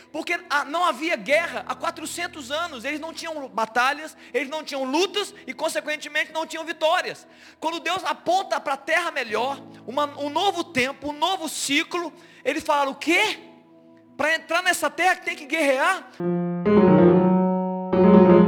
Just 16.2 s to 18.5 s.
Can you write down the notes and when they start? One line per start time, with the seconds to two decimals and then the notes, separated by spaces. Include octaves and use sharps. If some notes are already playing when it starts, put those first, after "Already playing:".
Already playing: F3
16.66 G#3
16.77 F#3
16.87 D#3
16.98 F3
17.08 F#3
17.93 F#3
18.04 G#3
18.14 F#3
18.25 F3 G#3